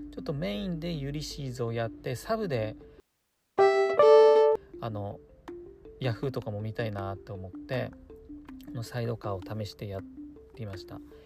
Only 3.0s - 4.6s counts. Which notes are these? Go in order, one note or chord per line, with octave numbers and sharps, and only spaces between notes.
G4 E5
A4 D5